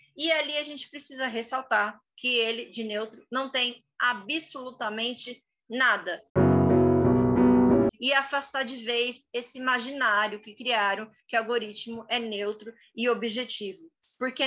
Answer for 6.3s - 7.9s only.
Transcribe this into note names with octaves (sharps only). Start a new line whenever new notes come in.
F#2 C#3 F#3 B3 E4
F#2 C#3 F#3 B3 E4
B1 B2 G3 B3
B1 B2 G3 B3
A#2 G3 C#4 E4